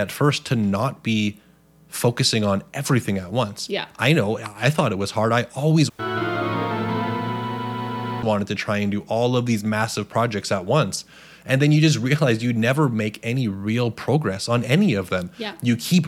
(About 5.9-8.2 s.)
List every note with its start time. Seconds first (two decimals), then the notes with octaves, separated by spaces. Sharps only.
5.99 A2 E4 F#4
6.16 F3 D#4 F4
6.35 A2 C#4 D#4
6.53 F3 A#3
6.70 A2 A3
6.88 F3 A3 B3
7.06 A#2
7.24 F#3
7.42 A#2
7.60 F#3
7.78 A#2
7.96 F#3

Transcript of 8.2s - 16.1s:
wanted to try and do all of these massive projects at once. And then you just realize you never make any real progress on any of them. Yeah. You keep